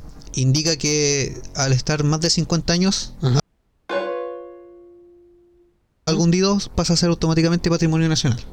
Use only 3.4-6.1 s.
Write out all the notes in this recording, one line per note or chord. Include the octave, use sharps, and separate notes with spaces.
F4 B4 C#5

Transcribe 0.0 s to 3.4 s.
indica que al estar más de 50 años Ajá.